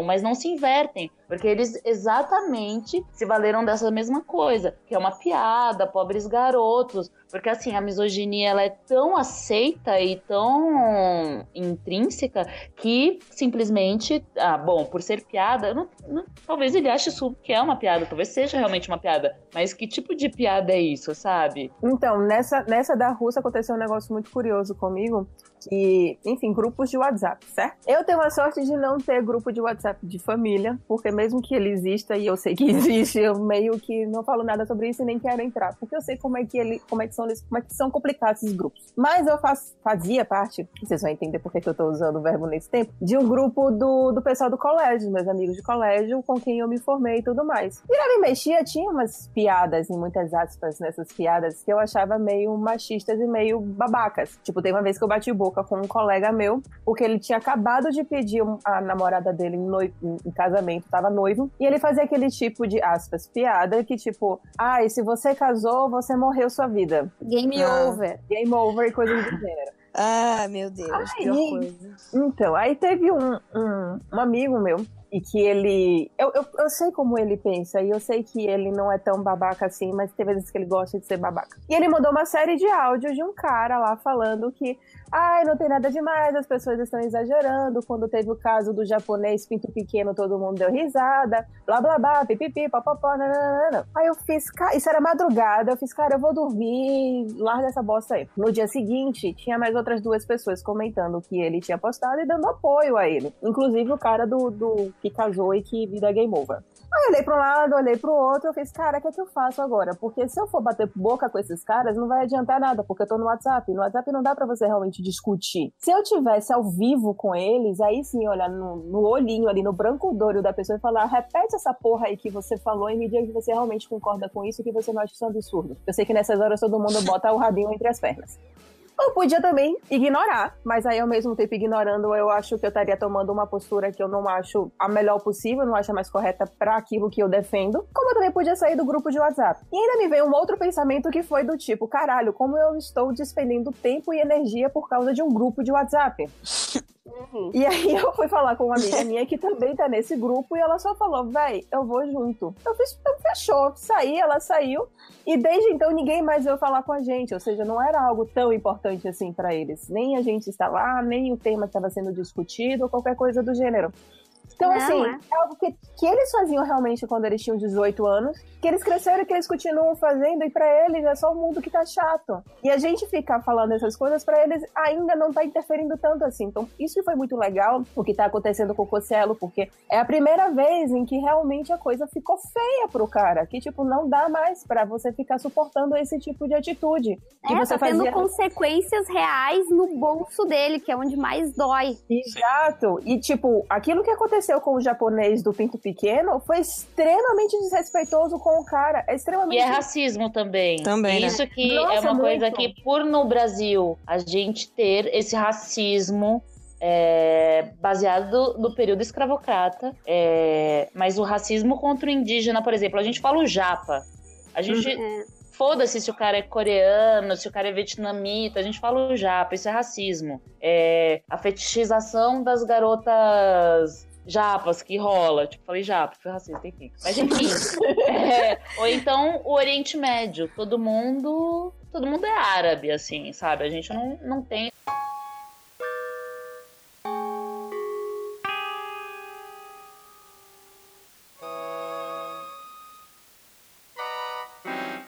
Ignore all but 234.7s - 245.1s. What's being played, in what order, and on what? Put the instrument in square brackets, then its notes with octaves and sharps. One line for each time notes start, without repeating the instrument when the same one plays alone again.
[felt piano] G#5 C#6
[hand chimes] B4 D#5 D6 G6 A6
A3 G#4 G5 G#5 C#6
F#4 G#4 C#6 B6
[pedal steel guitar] G4 G#4
[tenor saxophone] E3 [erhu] C#5 [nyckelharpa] D#6
[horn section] B4 D5 D#5 F#5 A#5 B5
E3 F#3 G3 C4 C#4 D#4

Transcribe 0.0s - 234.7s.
mas não se invertem, porque eles exatamente se valeram dessa mesma coisa, que é uma piada, pobres garotos, porque assim, a misoginia ela é tão aceita e tão intrínseca que simplesmente, ah, bom, por ser piada, não- não- talvez ele ache isso que é uma piada, talvez seja realmente uma piada, mas que tipo de piada é isso, sabe? Então, nessa, nessa da Rússia aconteceu um negócio muito curioso comigo, que, enfim, grupos de WhatsApp, certo? Eu tenho a sorte de não ter grupo de WhatsApp de família, porque mesmo que ele exista e eu sei que existe, eu meio que não falo nada sobre isso e nem quero entrar, porque eu sei como é que ele, como é que são como é que são complicados esses grupos. Mas eu faz, fazia parte, vocês vão entender por que eu tô usando o verbo nesse tempo, de um grupo do, do pessoal do colégio, meus amigos de colégio, com quem eu me formei e tudo mais. E mexia, tinha umas piadas, em muitas aspas, nessas piadas, que eu achava meio machistas e meio babacas. Tipo, teve uma vez que eu bati boca com um colega meu, porque ele tinha acabado de pedir a namorada dele em, noi- em- casamento, tava noivo, e ele fazia aquele tipo de, aspas, piada, que tipo, ah, e se você casou, você morreu sua vida. Game Ah. over. Game over e coisas do gênero. Ah, meu Deus, pior coisa. Então, aí teve um, um, um amigo meu e que ele. Eu, eu, eu sei como ele pensa e eu sei que ele não é tão babaca assim, mas tem vezes que ele gosta de ser babaca. E ele mandou uma série de áudios de um cara lá falando que. Ai, não tem nada demais, as pessoas estão exagerando. Quando teve o caso do japonês pinto pequeno, todo mundo deu risada, blá blá blá, pipipi, papapá, nananana. Aí eu fiz, cara, isso era madrugada, eu fiz, cara, eu vou dormir, larga essa bosta aí. No dia seguinte, tinha mais outras duas pessoas comentando que ele tinha postado e dando apoio a ele. Inclusive o cara do, do que casou e que vida game over. Aí eu olhei pra um lado, olhei pro outro, eu fiz, cara, o que é que eu faço agora? Porque se eu for bater boca com esses caras, não vai adiantar nada, porque eu tô no WhatsApp. No WhatsApp não dá pra você realmente discutir. Se eu tivesse ao vivo com eles, aí sim, olhar no, no olhinho ali, no branco douro da pessoa e falar, repete essa porra aí que você falou e me diga que você realmente concorda com isso que você não acha isso um absurdo. Eu sei que nessas horas todo mundo bota o rabinho entre as pernas. Eu podia também ignorar, mas aí ao mesmo tempo ignorando, eu acho que eu estaria tomando uma postura que eu não acho a melhor possível, não acho a mais correta para aquilo que eu defendo. Como eu também podia sair do grupo de WhatsApp. E ainda me veio um outro pensamento que foi do tipo, caralho, como eu estou despendendo tempo e energia por causa de um grupo de WhatsApp. E aí eu fui falar com uma amiga minha que também tá nesse grupo e ela só falou, véi, eu vou junto. Eu fiz, eu fechou, saí, ela saiu. E desde então ninguém mais veio falar com a gente, ou seja, não era algo tão importante assim pra eles. Nem a gente está lá, nem o tema estava sendo discutido, ou qualquer coisa do gênero. Então, Não, assim, é. é algo que, que eles faziam realmente quando eles tinham 18 anos, que eles cresceram e que eles continuam fazendo, e pra eles é só o mundo que tá chato. E a gente ficar falando essas coisas, pra eles ainda não tá interferindo tanto assim. Então, isso foi muito legal, o que tá acontecendo com o Cocielo, porque é a primeira vez em que realmente a coisa ficou feia pro cara, que, tipo, não dá mais pra você ficar suportando esse tipo de atitude. Que É, você tá tendo fazia... consequências reais no bolso dele, que é onde mais dói. Exato. E, tipo, aquilo que aconteceu com o japonês do Pinto Pequeno foi extremamente desrespeitoso com o cara. É E extremamente. é racismo também. Também, né? Isso que Nossa, é uma coisa muito. que, por no Brasil, a gente ter esse racismo é, baseado no período escravocrata, é, mas o racismo contra o indígena, por exemplo, a gente fala o japa. A gente. É. Foda-se se o cara é coreano, se o cara é vietnamita, a gente fala o japa, isso é racismo. É, a fetichização das garotas japas que rola. Tipo, falei japa, foi racista, enfim. Mas enfim. É, ou então o Oriente Médio. Todo mundo. Todo mundo é árabe, assim, sabe? A gente não, não tem.